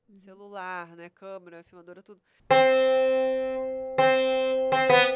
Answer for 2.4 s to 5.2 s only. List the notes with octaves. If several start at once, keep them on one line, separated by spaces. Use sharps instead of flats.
C4
C4
C4
B3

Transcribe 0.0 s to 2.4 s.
celular, né, câmera, filmadora, tudo.